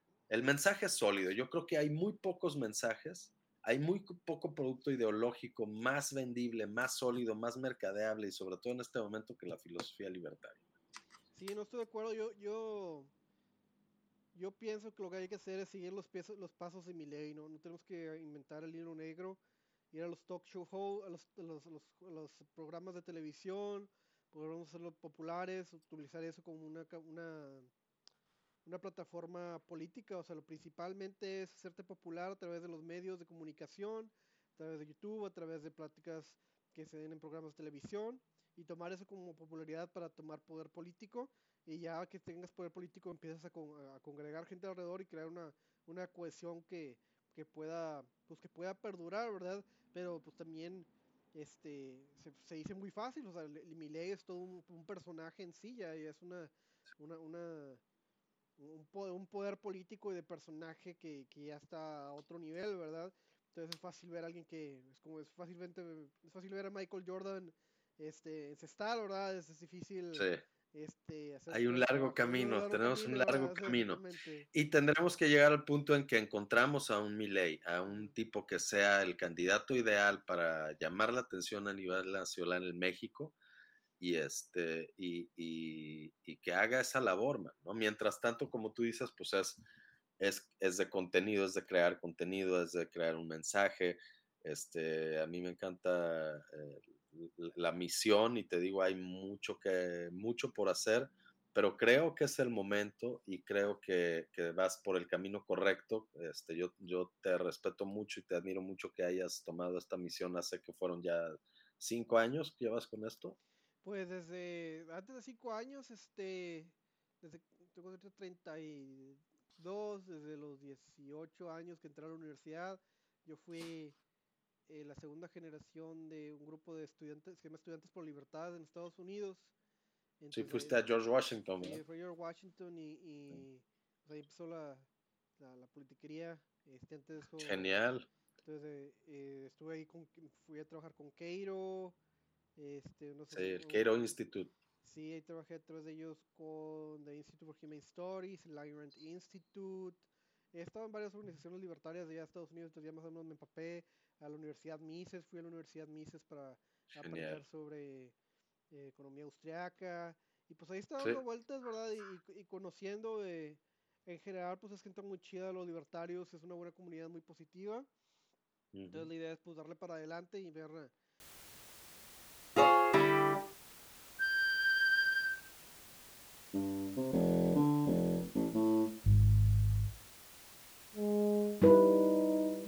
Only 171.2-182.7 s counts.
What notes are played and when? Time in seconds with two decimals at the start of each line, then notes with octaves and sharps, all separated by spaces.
172.56 F4 G#4 C5 C#5
172.93 D3 G3 E4 G4
174.20 G6
176.54 G2
176.97 C3
177.13 F1
177.55 D3
177.86 F1
178.35 A1
178.54 A2
179.06 G#1
180.96 G#3
181.62 G3 D#4 E4 B4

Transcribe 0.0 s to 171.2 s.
el mensaje es sólido. Yo creo que hay muy pocos mensajes, hay muy poco producto ideológico más vendible, más sólido, más mercadeable y sobre todo en este momento que la filosofía libertaria. Sí, no estoy de acuerdo. Yo, yo, yo pienso que lo que hay que hacer es seguir los, pasos de mi ley, ¿no? No tenemos que inventar el libro negro ir a los talk show a los, los, programas de televisión, hacerlo populares, utilizar eso como una, una, una plataforma política, o sea, lo principalmente es hacerte popular a través de los medios de comunicación, a través de YouTube, a través de pláticas que se den en programas de televisión y tomar eso como popularidad para tomar poder político y ya que tengas poder político empiezas a, a congregar gente alrededor y crear una, una cohesión que, que pueda pues que pueda perdurar, ¿verdad? Pero pues también este se, dice muy fácil, o sea, Milei es todo un, personaje en sí, ya es una, una, una un, poder, un poder político y de personaje que, que, ya está a otro nivel, ¿verdad? Entonces es fácil ver a alguien que es como es fácilmente es fácil ver a Michael Jordan este encestar, ¿verdad? Es, difícil sí. Este, Hay un largo camino, tenemos un largo camino. Y tendremos que llegar al punto en que encontramos a un Milley, a un tipo que sea el candidato ideal para llamar la atención a nivel nacional en México y, este, y, y, que haga esa labor, ¿no? Mientras tanto, como tú dices, pues es, es, es, de contenido, es de crear contenido, es de crear un mensaje. Este, a mí me encanta eh, la misión y te digo, hay mucho, que, mucho por hacer, pero creo que es el momento y creo que, vas por el camino correcto. Este, yo, yo te respeto mucho y te admiro mucho que hayas tomado esta misión hace que fueron ya cinco años que llevas con esto. Pues desde antes de cinco años, este, desde tengo 32, desde los 18 años que entré a la universidad, yo fui eh, la segunda generación de un grupo de estudiantes, que se llama Estudiantes por Libertad en Estados Unidos. sí, fuiste a George Washington. Sí, fue George Washington y, ahí empezó la, la, politiquería. Este, antes Genial. Entonces eh, eh, estuve ahí, con, fui a trabajar con Cairo. Este, no sé, sí, el Cairo Institute. Sí, ahí trabajé través de ellos con the Institute for Human Stories, el Institute. He estado en varias organizaciones libertarias de allá de Estados Unidos, entonces ya más o menos me empapé a la Universidad Mises, fui a la Universidad Mises para aprender sobre eh, economía austriaca. Y pues ahí estaba dando vueltas, ¿verdad? Y, conociendo en general, pues es gente muy chida, los libertarios, es una buena comunidad muy positiva. Entonces la idea es pues darle para adelante y ver,